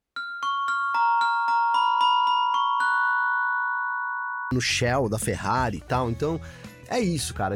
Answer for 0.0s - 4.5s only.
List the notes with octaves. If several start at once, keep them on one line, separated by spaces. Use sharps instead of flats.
F6
C#6
F6
A#5
F6
A#5
B5
B5
B5
C#6
F#6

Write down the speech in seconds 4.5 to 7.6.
No Shell da Ferrari e tal. Então, é isso, cara.